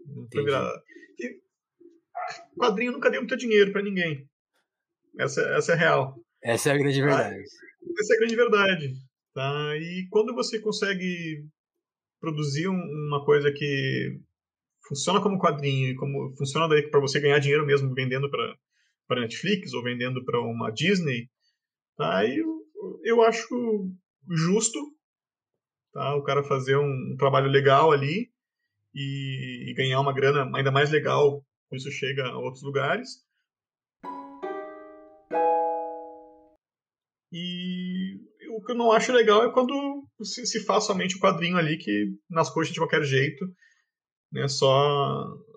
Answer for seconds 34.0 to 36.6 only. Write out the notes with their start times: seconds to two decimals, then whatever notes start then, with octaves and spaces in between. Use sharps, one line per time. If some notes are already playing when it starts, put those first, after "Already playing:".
34.03 C#4 B5
34.42 D#4 G4 G#4 G5
35.31 D#4 B4 E5 G#5